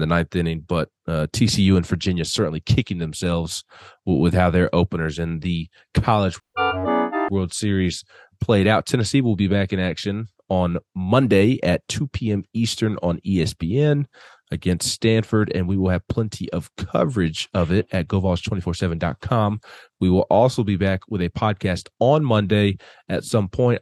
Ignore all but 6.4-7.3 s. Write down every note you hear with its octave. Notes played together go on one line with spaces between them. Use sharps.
F#2 A4 B4 F#5 D6 F6
F#2
F#3 B3 C#4 E4 G#4 D5
D#4 E4 G4 F5 A5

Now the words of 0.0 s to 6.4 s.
the ninth inning. But uh, TCU and Virginia certainly kicking themselves w- with how their openers in the College